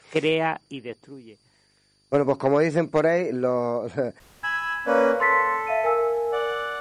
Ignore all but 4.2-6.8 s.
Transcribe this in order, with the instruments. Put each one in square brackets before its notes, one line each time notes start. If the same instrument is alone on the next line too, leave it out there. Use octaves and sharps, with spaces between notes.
[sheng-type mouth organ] G#5 B5 E6 [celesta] G#6
[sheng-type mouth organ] A#3 C#4 B4 [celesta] D5
[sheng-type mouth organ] A4 [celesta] C6 A6 B6
[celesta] E5 F5 D#7
A#4 G#5 E6
[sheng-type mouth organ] D5 F#5